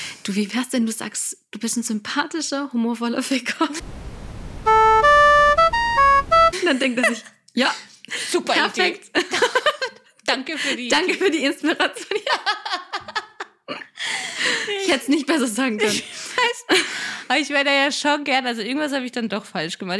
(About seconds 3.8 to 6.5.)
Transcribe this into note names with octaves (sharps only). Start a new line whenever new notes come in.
A4
D5
E5
A#5
C#5
E5